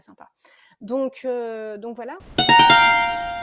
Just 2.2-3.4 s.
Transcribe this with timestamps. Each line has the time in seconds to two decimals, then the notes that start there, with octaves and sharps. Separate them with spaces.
2.38 F#5
2.49 A#5
2.59 G5
2.70 F5